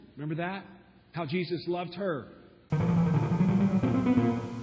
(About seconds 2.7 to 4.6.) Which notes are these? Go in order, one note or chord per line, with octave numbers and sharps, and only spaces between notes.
D#3
A#2 E3
F3
E3
D#3
A#2 D3
D#3
F3
F#3
A#2 G3
G3
F#3
A#2 C4
C4
B3
A#2 A#3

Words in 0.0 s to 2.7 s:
Remember that? How Jesus loved her.